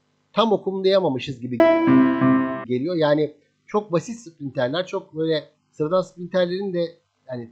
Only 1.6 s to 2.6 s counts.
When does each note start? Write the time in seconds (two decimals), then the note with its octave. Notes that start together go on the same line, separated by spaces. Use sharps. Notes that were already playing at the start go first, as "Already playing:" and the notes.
Already playing: E4 E5
1.87 C3
2.21 C3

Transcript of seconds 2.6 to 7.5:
geliyor. Yani çok basit sprinterler, çok böyle sıradan sprinterlerin de yani